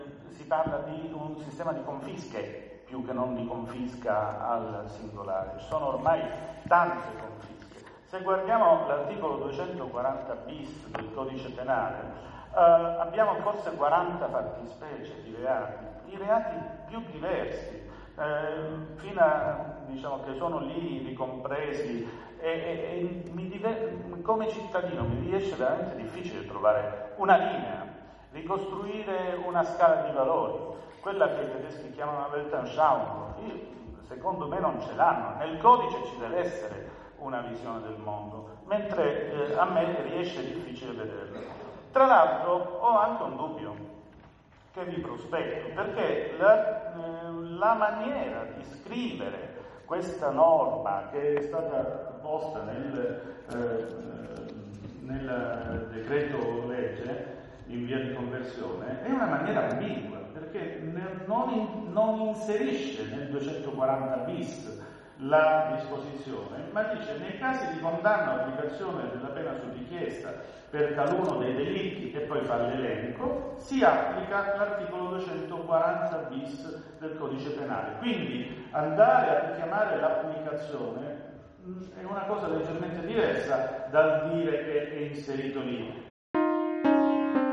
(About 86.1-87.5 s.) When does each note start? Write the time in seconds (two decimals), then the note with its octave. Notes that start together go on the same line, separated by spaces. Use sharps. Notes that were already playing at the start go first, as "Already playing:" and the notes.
86.34 D#4 F4
86.84 C#4 D#4
87.35 C4 D4